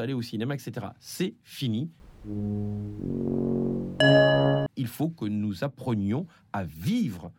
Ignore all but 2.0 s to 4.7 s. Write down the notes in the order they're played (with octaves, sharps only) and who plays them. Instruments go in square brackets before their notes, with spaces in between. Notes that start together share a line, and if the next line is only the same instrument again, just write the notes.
[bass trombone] G#2
F#1
[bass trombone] C#3 [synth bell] D#5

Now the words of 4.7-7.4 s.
Il faut que nous apprenions à vivre.